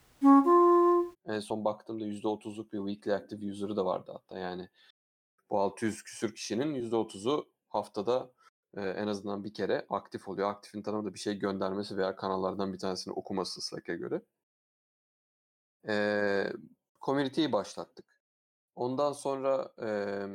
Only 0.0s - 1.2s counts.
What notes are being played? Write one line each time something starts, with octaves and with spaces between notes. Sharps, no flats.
C#4
F4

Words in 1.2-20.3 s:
En son baktığımda %30'luk bir weekly active user'ı da vardı hatta yani bu 600 küsür kişinin %30'u haftada e, en azından bir kere aktif oluyor. Aktifin tanımı da bir şey göndermesi veya kanallardan bir tanesini okuması Slack'e göre. E, community'yi başlattık. Ondan sonra e,